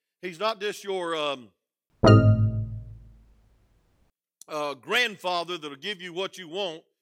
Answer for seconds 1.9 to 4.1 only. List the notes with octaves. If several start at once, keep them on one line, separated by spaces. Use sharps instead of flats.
G#1 A2 C3 D#5 F6